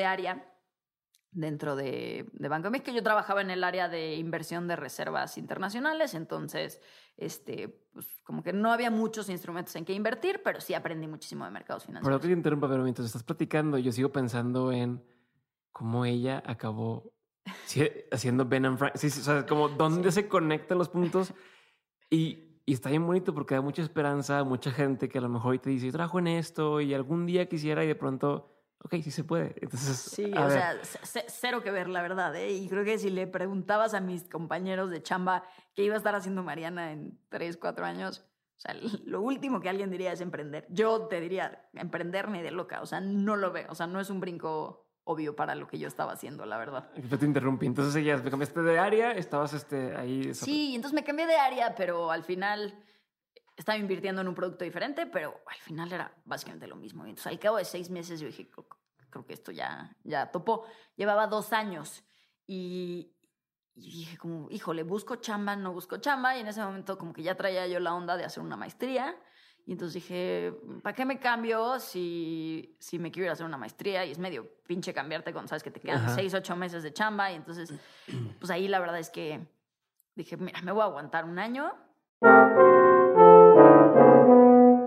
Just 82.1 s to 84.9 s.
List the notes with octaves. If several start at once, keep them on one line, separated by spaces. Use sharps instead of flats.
C3 A3 C4 G4 A#4
A#1 C3 F#4 C5
F3 A4
A2 D3 D#4 E4 B4
B1 C#3 A#3 B3 C5
B3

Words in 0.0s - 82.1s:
área dentro de, de, Banco de México. Yo trabajaba en el área de inversión de reservas internacionales, entonces, este, pues como que no había muchos instrumentos en que invertir, pero sí aprendí muchísimo de mercados financieros. Pero te interrumpa, pero mientras estás platicando, yo sigo pensando en cómo ella acabó haciendo Ben and Frank. Sí, sí, o sea, como dónde se conectan los puntos y, y, está bien bonito porque da mucha esperanza a mucha gente que a lo mejor te dice, trabajo en esto y algún día quisiera y de pronto ok, sí se puede. Entonces, sí, o sea, cero que ver, la verdad. ¿eh? Y creo que si le preguntabas a mis compañeros de chamba qué iba a estar haciendo Mariana en tres, cuatro años, o sea, lo último que alguien diría es emprender. Yo te diría, emprenderme de loca. O sea, no lo veo. O sea, no es un brinco obvio para lo que yo estaba haciendo, la verdad. Yo te interrumpí. Entonces, ya me cambiaste de área, estabas este, ahí. Sí, entonces me cambié de área, pero al final estaba invirtiendo en un producto diferente, pero al final era básicamente lo mismo. entonces al cabo de seis meses yo dije, creo que esto ya, ya topó. Llevaba dos años y, dije como, híjole, busco chamba, no busco chamba. Y en ese momento como que ya traía yo la onda de hacer una maestría. Y entonces dije, ¿para qué me cambio si, si me quiero ir a hacer una maestría? Y es medio pinche cambiarte cuando sabes que te quedan seis, ocho meses de chamba. Y entonces, pues ahí la verdad es que dije, mira, me voy a aguantar un año